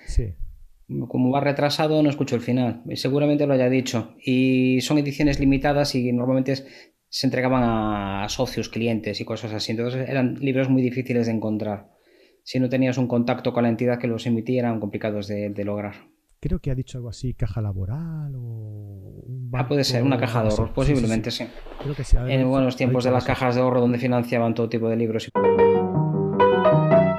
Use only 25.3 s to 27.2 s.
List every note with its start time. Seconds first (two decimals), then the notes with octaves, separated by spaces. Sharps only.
25.35 G2 B4
25.44 A#4
25.55 G2 A#4
25.74 F#3
25.94 D#3
26.13 G2
26.33 G2
26.40 B4
26.52 F#3
26.65 D#5
26.72 D#3
26.91 F#2 E5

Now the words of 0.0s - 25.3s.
Sí como va retrasado, no escucho el final. Seguramente lo haya dicho. Y son ediciones limitadas y normalmente se entregaban a socios, clientes y cosas así. Entonces eran libros muy difíciles de encontrar. Si no tenías un contacto con la entidad que los emitía, eran complicados de, lograr. Creo que ha dicho algo así, caja laboral o Ah, puede ser, una caja de ahorros, posiblemente sí. en buenos tiempos de las cajas de ahorro donde financiaban todo tipo de libros y